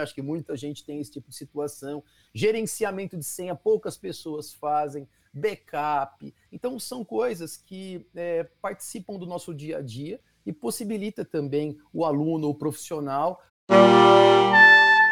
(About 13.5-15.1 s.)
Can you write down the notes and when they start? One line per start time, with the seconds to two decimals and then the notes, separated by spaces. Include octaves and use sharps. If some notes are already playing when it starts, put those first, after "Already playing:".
13.71 A#2 G3
14.53 A5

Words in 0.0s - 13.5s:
acho que muita gente tem esse tipo de situação. Gerenciamento de senha, poucas pessoas fazem, backup. Então, são coisas que é, participam do nosso dia a dia e possibilita também o aluno, o profissional,